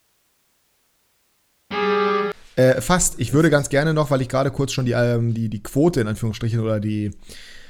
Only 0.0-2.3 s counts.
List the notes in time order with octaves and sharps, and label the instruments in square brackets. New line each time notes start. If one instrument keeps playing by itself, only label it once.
[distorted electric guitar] G3 [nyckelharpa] G#4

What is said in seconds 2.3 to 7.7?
Äh, fast. Ich würde ganz gerne noch, weil ich gerade kurz schon die, ähm, die, die Quote in Anführungsstrichen oder die